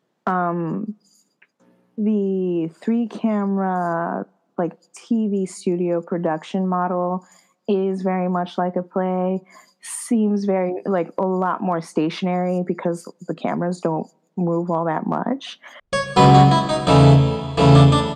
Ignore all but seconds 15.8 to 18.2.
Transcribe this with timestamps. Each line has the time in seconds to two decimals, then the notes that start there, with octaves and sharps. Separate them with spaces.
15.93 C#5
16.16 C#2 B2 F#3 B3 B4
16.34 F#4
16.51 E4
16.69 D#4
16.87 E2 C#3 E3 A3 D#4
17.58 E2 C#3 E3 A3
17.75 D4
17.92 D4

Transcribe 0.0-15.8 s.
um the three camera like tv studio production model is very much like a play seems very like a lot more stationary because the cameras don't move all that much.